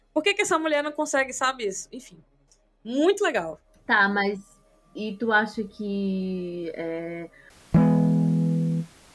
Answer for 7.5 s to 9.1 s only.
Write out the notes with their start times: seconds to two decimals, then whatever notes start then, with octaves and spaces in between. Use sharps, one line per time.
7.74 E3 G#3 B3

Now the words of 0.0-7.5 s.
Por que, que essa mulher não consegue, sabe isso? Enfim. Muito legal. Tá, mas e tu acha que é,